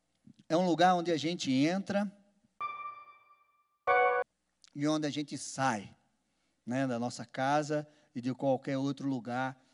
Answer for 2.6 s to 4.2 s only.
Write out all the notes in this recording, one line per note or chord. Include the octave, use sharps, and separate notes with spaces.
D6
B4 C#5 F#5 C#6 D6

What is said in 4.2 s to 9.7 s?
e onde a gente sai, né, da nossa casa e de qualquer outro lugar.